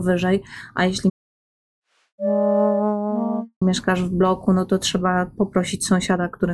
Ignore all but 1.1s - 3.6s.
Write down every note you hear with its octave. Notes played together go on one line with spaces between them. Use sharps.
G#3 D5
A#3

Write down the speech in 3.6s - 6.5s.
mieszkasz w bloku, no to trzeba poprosić sąsiada, który